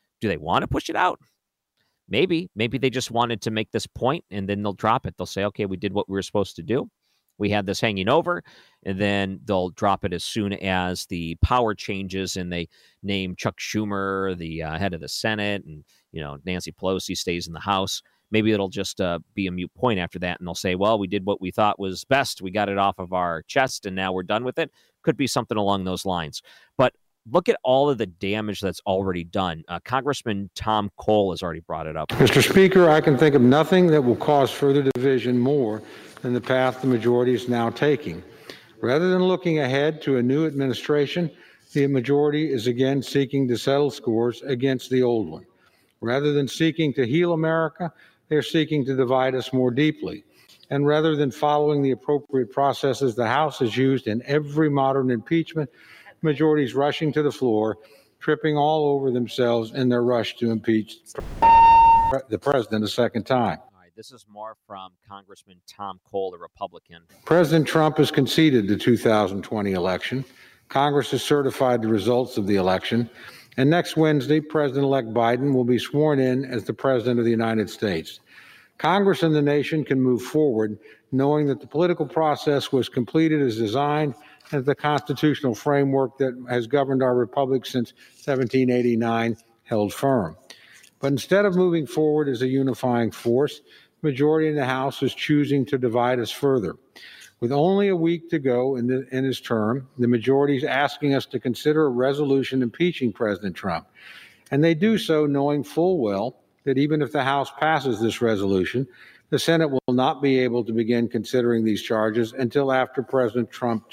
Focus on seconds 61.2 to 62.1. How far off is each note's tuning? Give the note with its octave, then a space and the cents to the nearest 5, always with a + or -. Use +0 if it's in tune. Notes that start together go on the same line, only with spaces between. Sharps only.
A#5 -35